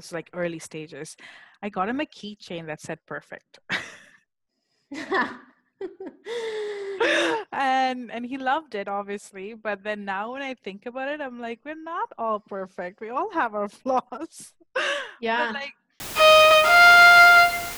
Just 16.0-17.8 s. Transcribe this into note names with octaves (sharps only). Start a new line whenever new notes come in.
D#5
F5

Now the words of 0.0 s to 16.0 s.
It's like early stages. I got him a keychain that said perfect. and and he loved it obviously but then now when i think about it i'm like we're not all perfect we all have our flaws yeah but like